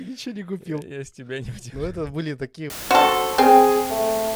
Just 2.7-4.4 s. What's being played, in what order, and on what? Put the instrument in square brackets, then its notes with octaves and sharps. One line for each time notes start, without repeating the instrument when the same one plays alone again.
[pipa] F#4 A4 [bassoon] C5
[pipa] C4 [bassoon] G#4
[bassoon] A3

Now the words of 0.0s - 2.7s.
ничего не купил. Я с тебя не удивлен. Ну, это были такие